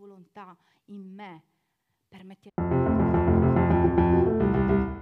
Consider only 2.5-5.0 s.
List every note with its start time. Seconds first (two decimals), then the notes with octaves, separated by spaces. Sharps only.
2.58 F2
2.71 C3
2.86 F1
3.00 F2
3.14 F2
3.27 F1
3.42 C3
3.56 F2
3.70 F2
3.85 F2
3.98 F2
4.12 B2
4.26 A3
4.40 C2
4.54 C2
4.69 C2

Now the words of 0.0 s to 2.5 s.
volontà in me, permetti